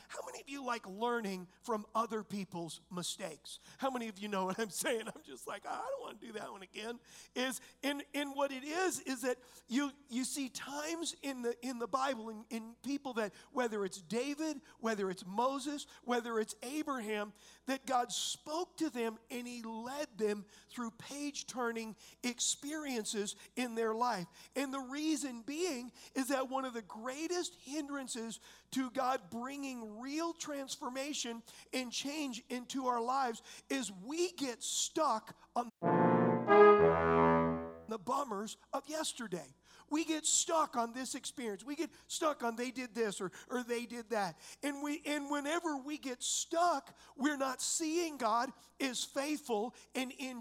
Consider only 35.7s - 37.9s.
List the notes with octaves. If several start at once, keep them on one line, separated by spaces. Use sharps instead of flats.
B2 D3 E3 F3 A#3
G#3 E4 G#4
E2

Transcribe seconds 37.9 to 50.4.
the bummers of yesterday. We get stuck on this experience. We get stuck on they did this or, or they did that. And we and whenever we get stuck, we're not seeing God is faithful and in